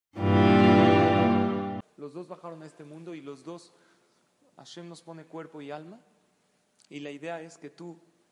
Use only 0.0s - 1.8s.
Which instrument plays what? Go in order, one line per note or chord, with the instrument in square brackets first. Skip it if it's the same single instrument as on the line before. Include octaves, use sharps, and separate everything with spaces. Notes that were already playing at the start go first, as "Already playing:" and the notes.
[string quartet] G2 A#2 E3 G3 F4